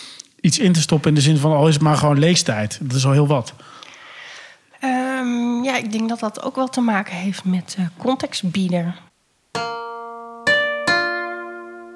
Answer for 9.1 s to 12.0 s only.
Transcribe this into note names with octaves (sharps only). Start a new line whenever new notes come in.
A#3
D5
F4